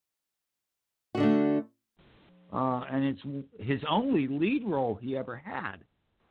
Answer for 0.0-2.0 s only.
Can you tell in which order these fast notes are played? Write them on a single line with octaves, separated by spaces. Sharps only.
F#4 D3 D4 A3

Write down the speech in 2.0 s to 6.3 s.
uh, and it's his only lead role he ever had